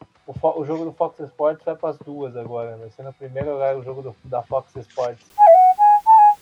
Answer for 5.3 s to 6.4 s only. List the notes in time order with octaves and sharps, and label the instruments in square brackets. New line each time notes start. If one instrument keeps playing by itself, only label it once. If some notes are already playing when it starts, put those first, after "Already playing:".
[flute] G#5
E5
F#5
G#5
A5
G#5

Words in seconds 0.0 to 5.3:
O, o jogo do Fox Sports vai para as duas agora. Vai ser no primeiro horário o jogo do, da Fox Sports.